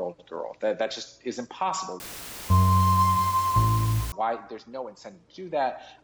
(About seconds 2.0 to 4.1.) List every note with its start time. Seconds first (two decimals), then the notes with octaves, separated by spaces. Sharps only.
2.50 F#2 C6
3.56 A1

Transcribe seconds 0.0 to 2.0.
old girl. That that just is impossible.